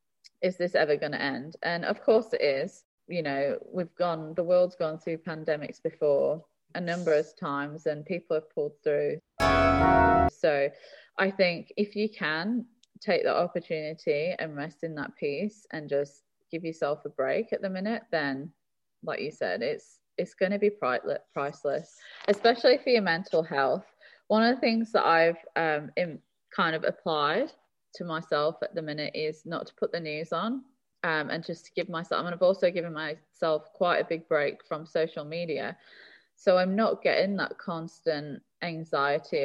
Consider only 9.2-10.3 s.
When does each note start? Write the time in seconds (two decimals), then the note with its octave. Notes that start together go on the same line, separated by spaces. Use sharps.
9.40 F1 C#3 B3 C#4 E5
9.79 D#1 E2 F#4 A#4 E5 F5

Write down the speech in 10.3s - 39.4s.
So I think if you can take the opportunity and rest in that peace and just give yourself a break at the minute, then like you said, it's it's going to be priceless, especially for your mental health. One of the things that I've um, in, kind of applied to myself at the minute is not to put the news on um, and just to give myself, and I've also given myself quite a big break from social media. So I'm not getting that constant anxiety